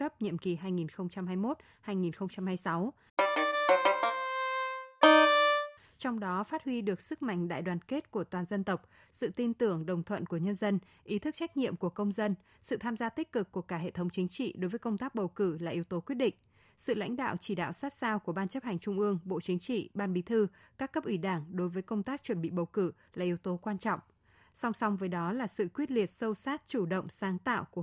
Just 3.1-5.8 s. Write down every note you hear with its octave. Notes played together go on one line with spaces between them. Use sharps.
G3 D5
D#3 D5
D5
F#3 C5
G3
A#3
D#4 D5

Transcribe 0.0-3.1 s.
cấp nhiệm kỳ 2021-2026.